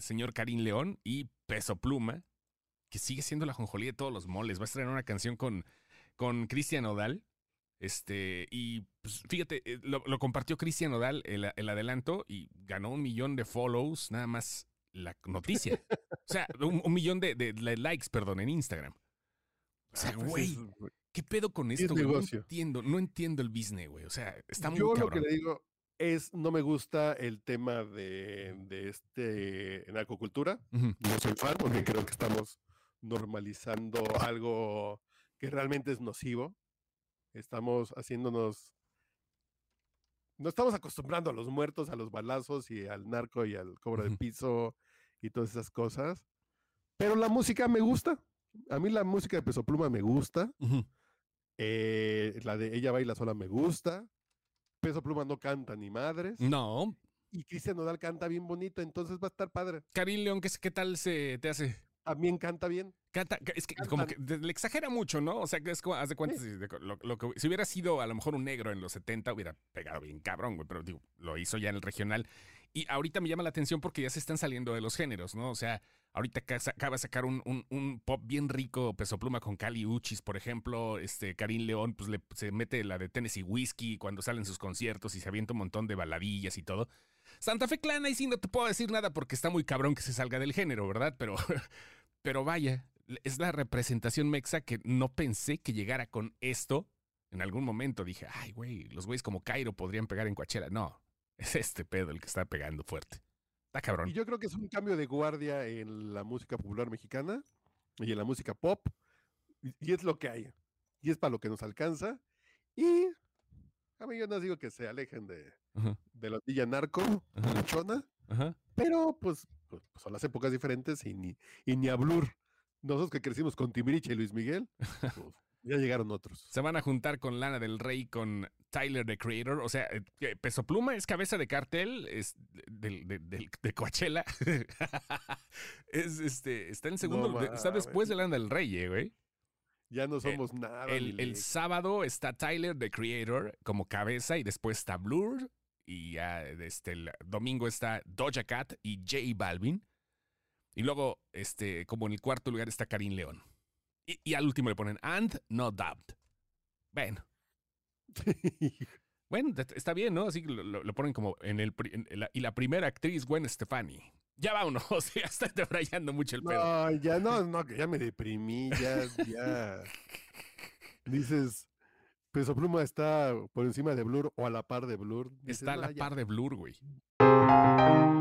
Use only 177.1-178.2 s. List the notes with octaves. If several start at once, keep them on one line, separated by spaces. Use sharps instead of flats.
C3 G#4 C5
C3
F5 G#5
C3
D#5 G5
D#3